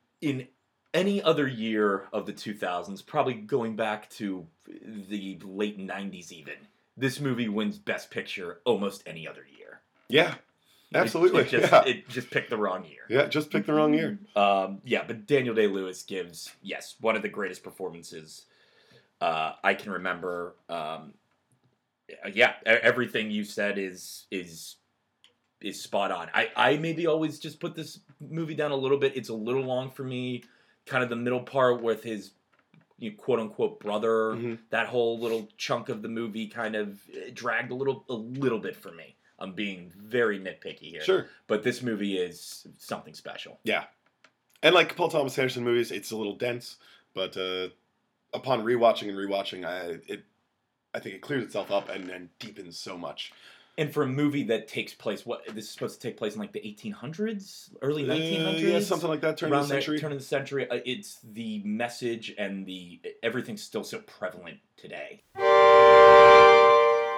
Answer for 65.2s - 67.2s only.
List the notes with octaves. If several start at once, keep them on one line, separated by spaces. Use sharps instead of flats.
G4 A#4 D5 C6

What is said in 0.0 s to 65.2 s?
in any other year of the 2000s, probably going back to the late 90s even, this movie wins Best Picture almost any other year. Yeah, It- absolutely. It, just, yeah. it just picked the wrong year. yeah, just picked the wrong year. Um, yeah, but Daniel Day Lewis gives yes one of the greatest performances uh, I can remember. Um, yeah, e- everything you said is is is spot on. I I maybe always just put this movie down a little bit. It's a little long for me. Kind of the middle part with his you know, quote unquote brother. Mhm. That whole little chunk of the movie kind of eh, dragged a little a little bit for me. I'm being very nitpicky here. Sure. But this movie is something special. Yeah, and like Paul Thomas Anderson movies, it's a little dense, but uh, upon rewatching and rewatching, I it I think it clears itself up and, and deepens so much. And for a movie that takes place, what this is supposed to take place in like the 1800s, early Uh, 1900s, yeah, something like that. Turn of the around that century. turn of the century. Uh, it's the message and the everything's still so prevalent today.